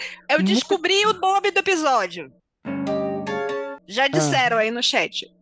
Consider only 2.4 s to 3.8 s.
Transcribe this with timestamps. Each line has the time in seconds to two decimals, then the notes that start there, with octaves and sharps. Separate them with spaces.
2.65 D2 G2 C#4
2.87 G4 D#5
3.27 G#4 C#5 F5 A5
3.49 C#4 A5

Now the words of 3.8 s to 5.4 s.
Já disseram aí no chat.